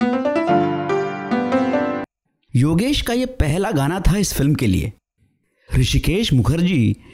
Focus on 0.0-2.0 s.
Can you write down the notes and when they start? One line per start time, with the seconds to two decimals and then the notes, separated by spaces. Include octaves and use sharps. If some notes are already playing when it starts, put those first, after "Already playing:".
0.01 B3
0.13 C4
0.25 D4
0.36 E4
0.47 G2 D3 F3 F4
0.89 G4
1.31 B3
1.52 C4
1.73 D4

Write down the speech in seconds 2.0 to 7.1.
योगेश का ये पहला गाना था इस फ़िल्म के लिए। ऋषिकेश मुखर्जी